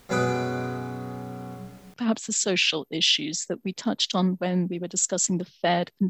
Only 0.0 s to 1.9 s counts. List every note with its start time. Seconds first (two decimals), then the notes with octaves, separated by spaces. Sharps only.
0.09 F#2 B2 G#3 B4 G5 D#6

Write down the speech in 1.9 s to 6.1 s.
perhaps the social issues that we touched on when we were discussing the Fed and